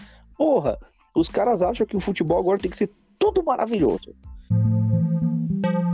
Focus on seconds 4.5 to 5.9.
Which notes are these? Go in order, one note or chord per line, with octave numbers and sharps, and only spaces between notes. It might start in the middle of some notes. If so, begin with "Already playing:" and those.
Already playing: A2 F3
A3
E3
A#3
G3
F3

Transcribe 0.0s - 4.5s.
Porra, os caras acham que o futebol agora tem que ser tudo maravilhoso.